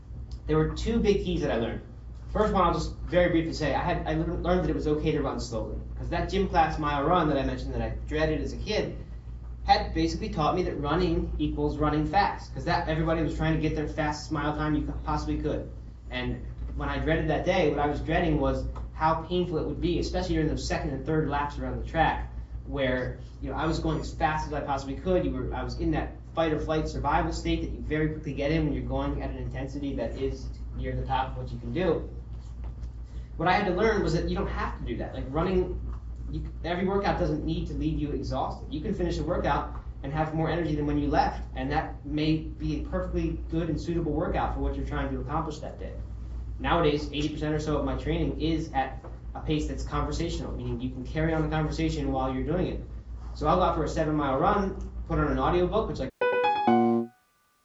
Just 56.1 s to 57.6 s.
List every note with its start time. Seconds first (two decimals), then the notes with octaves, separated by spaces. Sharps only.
56.21 B4
56.32 B4
56.44 G#5
56.55 G#5
56.67 A#2 F#5